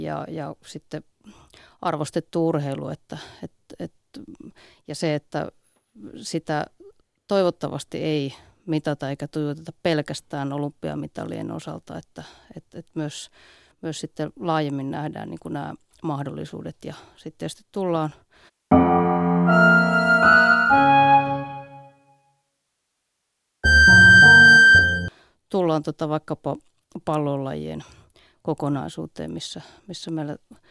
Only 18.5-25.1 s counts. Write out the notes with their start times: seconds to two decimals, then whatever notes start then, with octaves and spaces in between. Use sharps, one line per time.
18.71 F2 F3 F#5 D6
19.48 A#3 E5 F6
20.23 D#6 E6 F#6
20.70 C#3 C#4 G#5
23.65 D2 G6
23.87 G2 A#2 F#3
24.22 D3 A3 A#3
24.74 F2